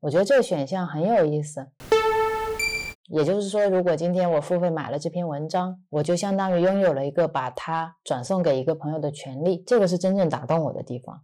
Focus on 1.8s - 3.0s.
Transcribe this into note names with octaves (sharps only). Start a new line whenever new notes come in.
A4
D7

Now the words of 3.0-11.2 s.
也就是说，如果今天我付费买了这篇文章，我就相当于拥有了一个把它转送给一个朋友的权利。这个是真正打动我的地方。